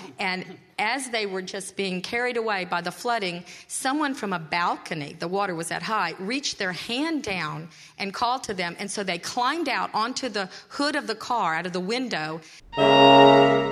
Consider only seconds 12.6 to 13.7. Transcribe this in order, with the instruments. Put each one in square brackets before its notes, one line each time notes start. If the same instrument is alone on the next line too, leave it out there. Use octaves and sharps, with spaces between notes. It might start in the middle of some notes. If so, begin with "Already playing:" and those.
[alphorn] C#3 [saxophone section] G#3 A#3 E5 [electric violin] A#5